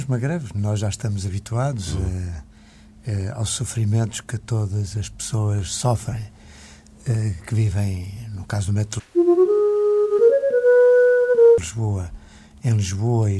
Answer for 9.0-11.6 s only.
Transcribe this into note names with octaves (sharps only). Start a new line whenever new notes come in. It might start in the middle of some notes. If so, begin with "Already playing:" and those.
F4
F4
F#4
G#4
G#4
A#4
C#5
C#5
B4
B4
B4
A#4